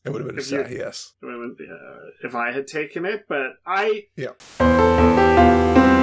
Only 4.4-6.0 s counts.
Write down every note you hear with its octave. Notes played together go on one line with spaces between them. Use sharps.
E2 C5
A4
E2 A4
G4
E2 F4
G3 C4